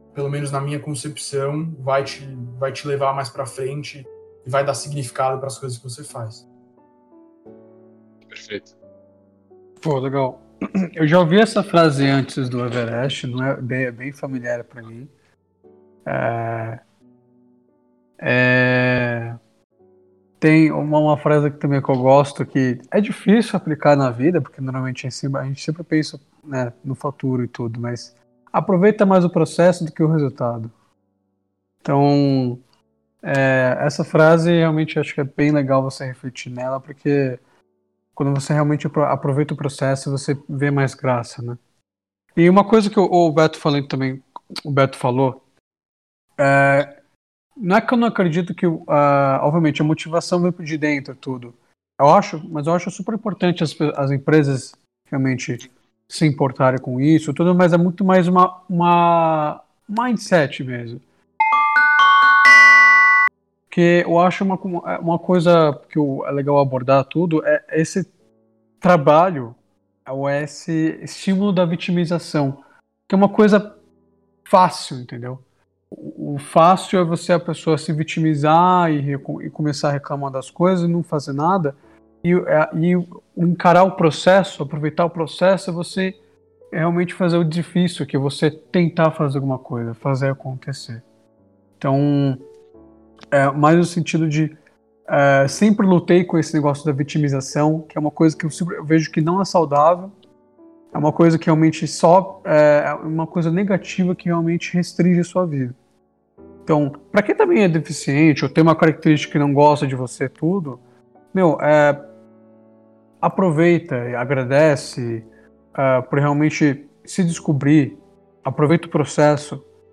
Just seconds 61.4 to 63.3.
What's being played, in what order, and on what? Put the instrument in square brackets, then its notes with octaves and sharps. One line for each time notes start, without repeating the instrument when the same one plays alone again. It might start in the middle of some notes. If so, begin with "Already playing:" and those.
Already playing: [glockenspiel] A5 C7
D6
F#6
C#6
F#6
C#6 B6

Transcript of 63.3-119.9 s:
Que eu acho uma, uma coisa que é legal abordar tudo é esse trabalho, é esse estímulo da vitimização, que é uma coisa fácil, entendeu? O fácil é você a pessoa se vitimizar e, e começar a reclamar das coisas e não fazer nada. E, é, e encarar o processo, aproveitar o processo, é você realmente fazer o difícil, que é você tentar fazer alguma coisa, fazer acontecer. Então, é mais no sentido de é, sempre lutei com esse negócio da vitimização, que é uma coisa que eu, eu vejo que não é saudável, é uma coisa que realmente só é, é uma coisa negativa que realmente restringe a sua vida. Então, para quem também é deficiente ou tem uma característica que não gosta de você tudo, meu, é, aproveita, agradece, uh, por realmente se descobrir, aproveita o processo,